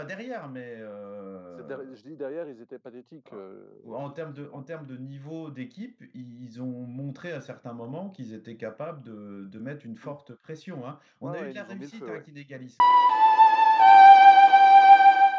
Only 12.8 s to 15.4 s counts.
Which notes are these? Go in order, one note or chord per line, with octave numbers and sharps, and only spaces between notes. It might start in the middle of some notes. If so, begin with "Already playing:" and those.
Already playing: B5
A5
G5
G5